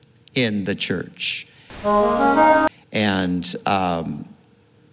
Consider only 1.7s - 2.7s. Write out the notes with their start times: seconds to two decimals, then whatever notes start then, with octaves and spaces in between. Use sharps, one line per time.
1.83 G#3
2.01 A#3
2.18 C#4
2.36 D#4